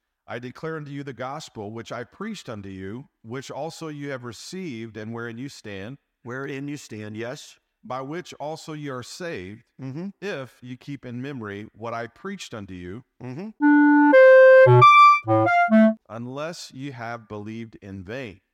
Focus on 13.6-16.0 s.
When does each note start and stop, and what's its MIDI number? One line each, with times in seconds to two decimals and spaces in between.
13.62 14.08 62
14.13 14.65 72
14.67 14.78 47
14.82 15.16 86
15.27 15.43 45
15.46 15.64 77
15.70 15.87 57